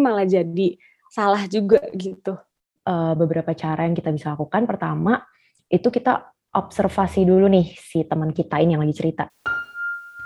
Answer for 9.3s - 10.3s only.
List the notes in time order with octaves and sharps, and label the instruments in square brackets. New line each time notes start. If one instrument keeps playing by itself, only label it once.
[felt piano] F6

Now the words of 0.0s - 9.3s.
malah jadi salah juga gitu. Uh, beberapa cara yang kita bisa lakukan. Pertama itu kita observasi dulu nih si teman kita ini yang lagi cerita